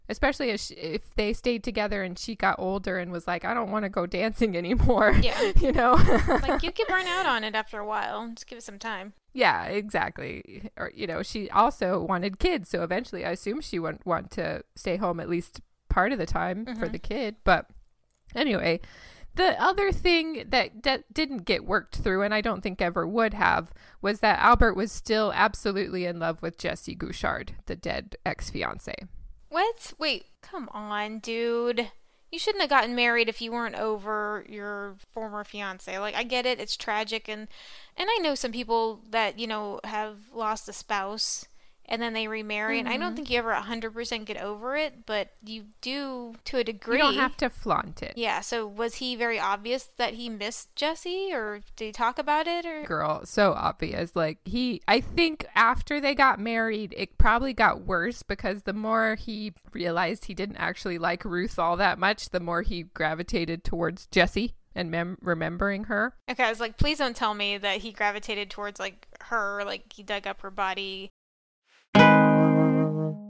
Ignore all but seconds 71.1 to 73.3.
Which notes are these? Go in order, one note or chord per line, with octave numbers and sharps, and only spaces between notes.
D#3 G#3 C4 B4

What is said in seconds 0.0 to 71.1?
Especially if, she, if they stayed together and she got older and was like, I don't want to go dancing anymore. Yeah. you know? like you could burn out on it after a while. Just give it some time. Yeah, exactly. Or you know, she also wanted kids, so eventually, I assume she wouldn't want to stay home at least part of the time for mm-hmm. the kid. But anyway, the other thing that d- didn't get worked through, and I don't think ever would have, was that Albert was still absolutely in love with Jessie Gouchard, the dead ex fiance. What? Wait, come on, dude. You shouldn't have gotten married if you weren't over your former fiance. Like I get it, it's tragic. And and I know some people that, you know, have lost a spouse and then they remarry and I don't mm-hmm. think you ever 100% get over it, but you do to a degree. You don't have to flaunt it. Yeah, so was he very obvious that he missed Jesse or did he talk about it or girl so obvious like he i think after they got married it probably got worse because the more he realized he didn't actually like ruth all that much the more he gravitated towards jesse and mem- remembering her Okay, I was like, please don't tell me that he gravitated towards like her, like he dug up her body,